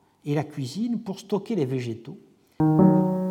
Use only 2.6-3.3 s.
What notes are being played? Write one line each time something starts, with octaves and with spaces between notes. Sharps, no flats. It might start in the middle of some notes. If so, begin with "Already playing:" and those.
Already playing: D#3
F#3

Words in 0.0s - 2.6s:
et la cuisine pour stocker les végétaux,